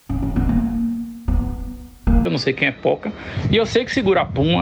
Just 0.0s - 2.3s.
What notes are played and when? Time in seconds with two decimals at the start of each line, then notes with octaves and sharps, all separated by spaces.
0.09 C#4
0.22 C#4
0.36 B3
0.49 A#3
1.28 B3
2.07 A#3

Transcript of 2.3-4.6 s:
eu não sei quem é Poca. E eu sei que segurar pum